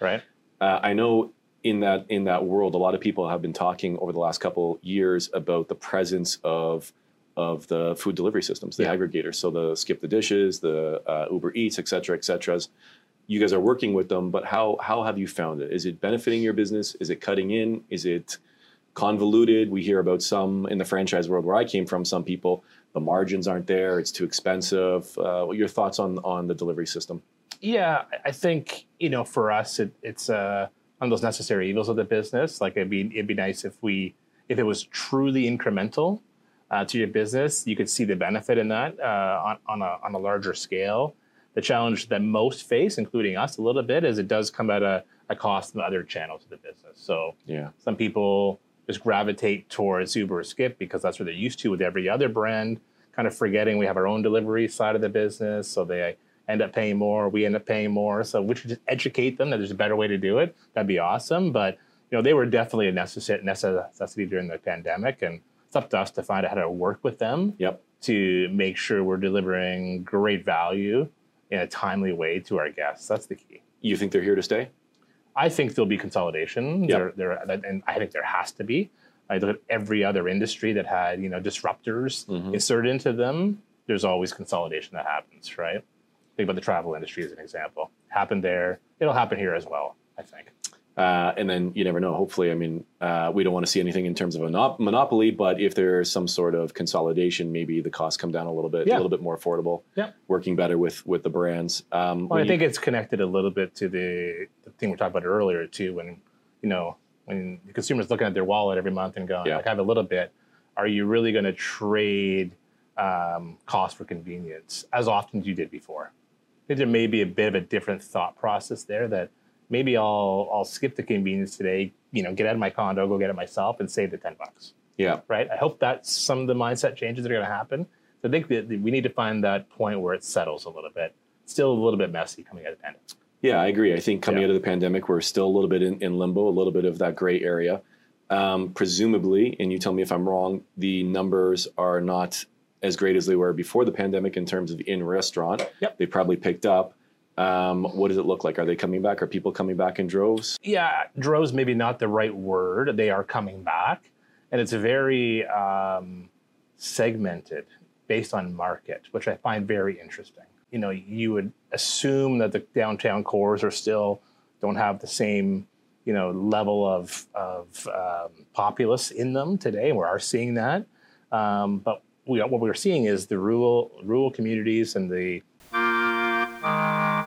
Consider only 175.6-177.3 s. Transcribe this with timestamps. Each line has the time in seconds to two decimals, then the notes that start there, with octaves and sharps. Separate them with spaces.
175.73 A#3 F4 D6 G6
176.63 D#3 G#3 D6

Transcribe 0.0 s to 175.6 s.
Right. Uh, I know in that in that world, a lot of people have been talking over the last couple years about the presence of of the food delivery systems, the yeah. aggregators. So the Skip the Dishes, the uh, Uber Eats, et cetera, et cetera. You guys are working with them, but how how have you found it? Is it benefiting your business? Is it cutting in? Is it convoluted? We hear about some in the franchise world where I came from. Some people the margins aren't there. It's too expensive. Uh, what are your thoughts on on the delivery system? Yeah, I think you know for us it, it's uh, one of those necessary evils of the business. Like it'd be it'd be nice if we if it was truly incremental uh, to your business, you could see the benefit in that uh, on, on, a, on a larger scale. The challenge that most face, including us a little bit, is it does come at a, a cost in other channels of the business. So yeah. some people just gravitate towards Uber or Skip because that's what they're used to with every other brand, kind of forgetting we have our own delivery side of the business. So they end up paying more, we end up paying more. So we should just educate them that there's a better way to do it. That'd be awesome. But you know, they were definitely a necessity during the pandemic and it's up to us to find out how to work with them yep. to make sure we're delivering great value in a timely way to our guests. That's the key. You think they're here to stay? I think there'll be consolidation. Yep. There, there, and I think there has to be. I look at every other industry that had you know disruptors mm-hmm. inserted into them. There's always consolidation that happens, right? Think about the travel industry as an example. Happened there. It'll happen here as well. I think. Uh, and then you never know. Hopefully, I mean, uh, we don't want to see anything in terms of a monopoly, but if there's some sort of consolidation, maybe the costs come down a little bit, yeah. a little bit more affordable. Yeah, working better with with the brands. Um, well, I you, think it's connected a little bit to the, the thing we talked about earlier too. When you know when the consumer's looking at their wallet every month and going, yeah. like, I have a little bit. Are you really going to trade um, cost for convenience as often as you did before? I think there may be a bit of a different thought process there that maybe I'll I'll skip the convenience today. You know, get out of my condo, go get it myself, and save the ten bucks. Yeah. Right. I hope that's some of the mindset changes that are going to happen. So I think that we need to find that point where it settles a little bit. Still a little bit messy coming out of the pandemic. Yeah, I agree. I think coming yeah. out of the pandemic, we're still a little bit in, in limbo, a little bit of that gray area. Um, presumably, and you tell me if I'm wrong, the numbers are not as great as they were before the pandemic in terms of in restaurant. Yep. They probably picked up. Um, what does it look like? Are they coming back? Are people coming back in droves? Yeah, droves maybe not the right word. They are coming back, and it's very um, segmented based on market, which I find very interesting. You know, you would assume that the downtown cores are still don't have the same you know level of of um, populace in them today. We are seeing that, um, but we, what we're seeing is the rural rural communities and the